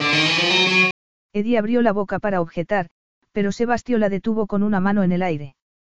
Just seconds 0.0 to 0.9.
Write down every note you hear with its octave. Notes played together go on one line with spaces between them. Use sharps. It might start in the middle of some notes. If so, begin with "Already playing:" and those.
D3
D#3
E3
F3
F#3
F#3